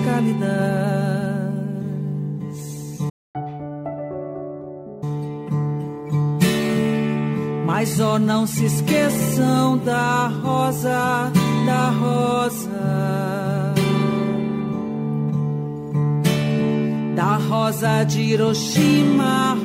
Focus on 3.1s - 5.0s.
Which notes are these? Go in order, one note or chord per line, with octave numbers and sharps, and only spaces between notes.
D3 F#5
D4
D4 E5
D5
F#4 C#5
F#4
F#4
G#3